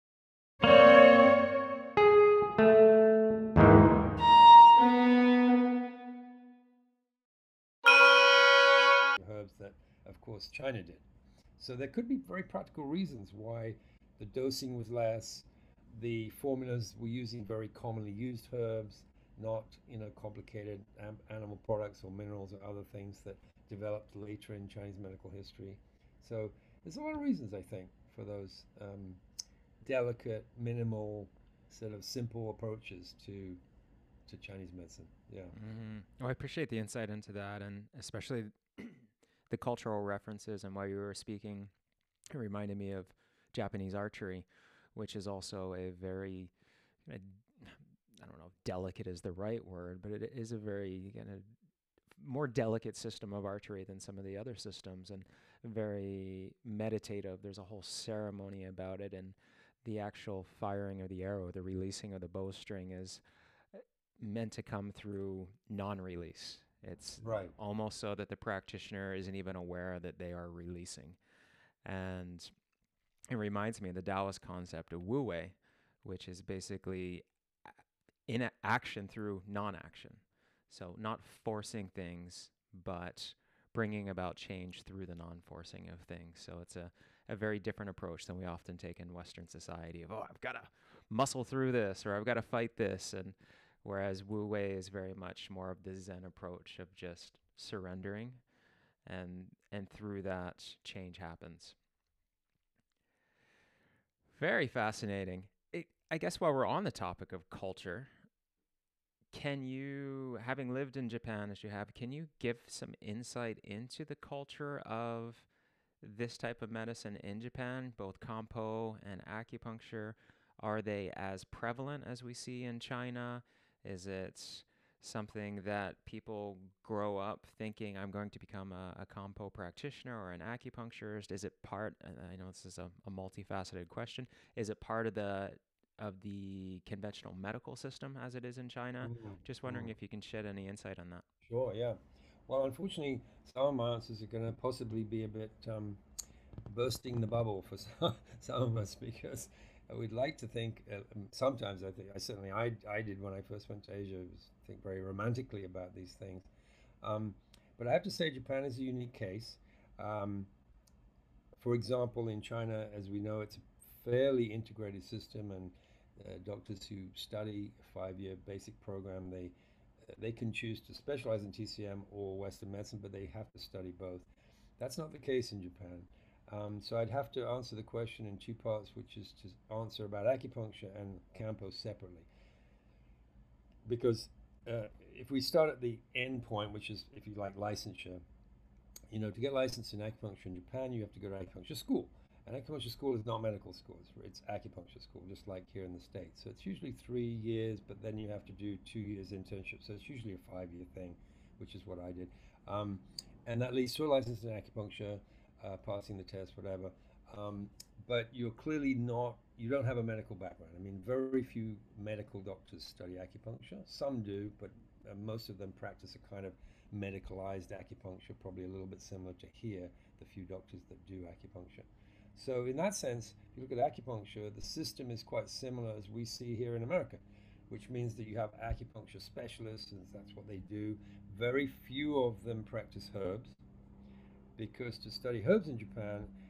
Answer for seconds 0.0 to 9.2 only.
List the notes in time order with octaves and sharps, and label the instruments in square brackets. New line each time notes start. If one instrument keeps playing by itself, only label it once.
[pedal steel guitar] A#3 C4 [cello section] C#5 [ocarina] D5
[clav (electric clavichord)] G#4
A3
D#2 G#2 D#3 E3
[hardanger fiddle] A#5
B3
[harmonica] C#4 B4 [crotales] F6 D#7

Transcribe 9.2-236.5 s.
of herbs that, of course, China did. So there could be very practical reasons why the dosing was less. The formulas were using very commonly used herbs, not you know complicated animal products or minerals or other things that developed later in Chinese medical history. So there's a lot of reasons I think for those um, delicate, minimal, sort of simple approaches to to Chinese medicine. Yeah. Mm-hmm. Well, I appreciate the insight into that, and especially the cultural references. And while you were speaking, it reminded me of Japanese archery, which is also a very, I don't know, if delicate is the right word, but it is a very kind of more delicate system of archery than some of the other systems, and very meditative. There's a whole ceremony about it, and the actual firing of the arrow, the releasing of the bowstring is meant to come through non-release. It's right. almost so that the practitioner isn't even aware that they are releasing. And it reminds me of the Taoist concept of Wu Wei, which is basically in action through non-action. So not forcing things, but bringing about change through the non-forcing of things. So it's a, a very different approach than we often take in Western society of, oh, I've got to muscle through this or I've got to fight this. And whereas Wu Wei is very much more of the Zen approach of just surrendering, and and through that change happens. Very fascinating. It, I guess while we're on the topic of culture, can you, having lived in Japan as you have, can you give some insight into the culture of this type of medicine in Japan, both Kampo and acupuncture? Are they as prevalent as we see in China? Is it something that people grow up thinking I'm going to become a, a Kampo practitioner or an acupuncturist? Is it part? I know this is a, a multifaceted question. Is it part of the of the conventional medical system as it is in China? Mm-hmm. Just wondering if you can shed any insight on that. Sure, yeah. Well, unfortunately, some of my answers are going to possibly be a bit um, bursting the bubble for some, some of us because we'd like to think. Uh, um, sometimes I think I certainly I, I did when I first went to Asia. Was think very romantically about these things, um, but I have to say Japan is a unique case. Um, for example, in China, as we know, it's a fairly integrated system, and uh, doctors who study a five-year basic program they they can choose to specialize in TCM or Western medicine, but they have to study both. That's not the case in Japan. Um, so I'd have to answer the question in two parts, which is to answer about acupuncture and Kampo separately. Because uh, if we start at the end point, which is, if you like, licensure, you know, to get licensed in acupuncture in Japan, you have to go to acupuncture school. And acupuncture school is not medical school, it's, it's acupuncture school, just like here in the States. So it's usually three years, but then you have to do two years internship. So it's usually a five year thing, which is what I did. Um, and that leads to a license in acupuncture uh, passing the test, whatever. Um, but you're clearly not, you don't have a medical background. I mean, very few medical doctors study acupuncture. Some do, but uh, most of them practice a kind of medicalized acupuncture, probably a little bit similar to here, the few doctors that do acupuncture. So, in that sense, if you look at acupuncture, the system is quite similar as we see here in America, which means that you have acupuncture specialists, and that's what they do. Very few of them practice herbs because to study herbs in Japan